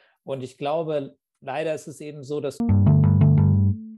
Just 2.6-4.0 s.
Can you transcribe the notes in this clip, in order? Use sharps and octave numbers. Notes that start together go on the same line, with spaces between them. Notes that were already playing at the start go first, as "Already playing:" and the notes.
Already playing: A#3
G2
D3 A3
G2
D3 A3
G2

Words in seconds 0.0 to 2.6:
Und ich glaube, leider ist es eben so, dass